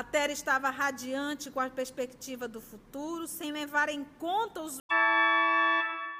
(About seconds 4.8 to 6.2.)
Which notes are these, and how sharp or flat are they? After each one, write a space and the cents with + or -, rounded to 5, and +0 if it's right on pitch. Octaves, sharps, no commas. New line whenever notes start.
E4 +0 A5 +0 C#6 +40